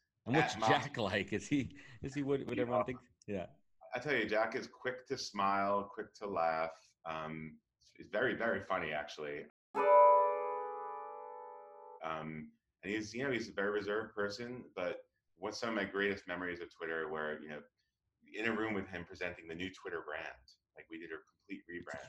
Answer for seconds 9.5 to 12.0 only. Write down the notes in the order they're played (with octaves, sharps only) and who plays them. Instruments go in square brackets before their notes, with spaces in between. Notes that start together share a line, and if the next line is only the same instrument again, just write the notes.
[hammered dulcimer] G#4 A4 B4 D5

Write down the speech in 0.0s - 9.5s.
and what's Jack like? Is he is he what, what everyone thinks? Yeah. I tell you, Jack is quick to smile, quick to laugh. Um, he's very very funny actually.